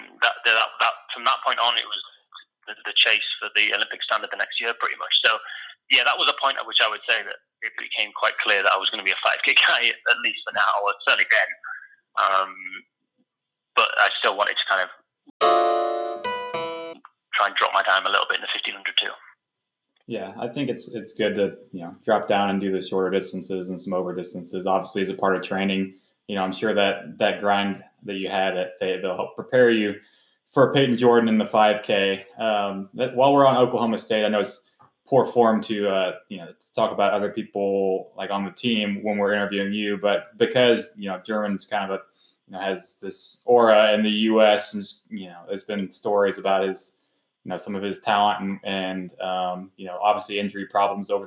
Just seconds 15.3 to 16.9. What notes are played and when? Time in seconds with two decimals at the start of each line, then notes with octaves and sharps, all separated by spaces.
15.41 D4 F4 F#4 A4 C#5 D#5
16.25 B4
16.54 E3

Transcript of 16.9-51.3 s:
try and drop my time a little bit in the 1500 too. Yeah, I think it's it's good to you know drop down and do the shorter distances and some over distances. Obviously, as a part of training, you know I'm sure that that grind that you had at Fayetteville helped prepare you for Peyton Jordan in the 5K. Um, that, while we're on Oklahoma State, I know it's poor form to uh, you know to talk about other people like on the team when we're interviewing you, but because you know German's kind of a you know has this aura in the U.S. and you know there's been stories about his you know some of his talent and, and um, you know obviously injury problems over